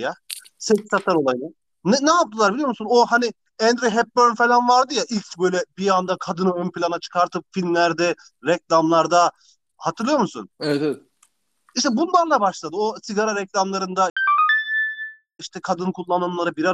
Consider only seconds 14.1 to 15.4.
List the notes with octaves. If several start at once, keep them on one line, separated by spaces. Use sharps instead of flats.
G6
D6
D#6
A6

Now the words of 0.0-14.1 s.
ya. Seks satar olayını. Ne, ne yaptılar biliyor musun? O hani Andrew Hepburn falan vardı ya ilk böyle bir anda kadını ön plana çıkartıp filmlerde, reklamlarda hatırlıyor musun? Evet evet. İşte bunlarla başladı. O sigara reklamlarında